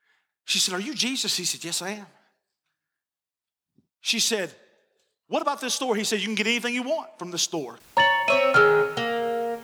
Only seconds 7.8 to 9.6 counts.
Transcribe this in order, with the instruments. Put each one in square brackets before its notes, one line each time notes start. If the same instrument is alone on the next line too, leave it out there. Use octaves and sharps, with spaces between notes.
[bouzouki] C#5 [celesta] A#5 A6 F#7
[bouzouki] C4 C#5 E5 [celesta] D#7
[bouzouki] D#3 G#3 [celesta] E6 F6
[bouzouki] A#3